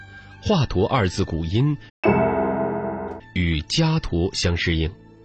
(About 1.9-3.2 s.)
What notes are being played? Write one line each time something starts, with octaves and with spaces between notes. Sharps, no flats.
C2 F2 G#3 E4 C#7 E7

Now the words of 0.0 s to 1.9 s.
华佗二字古音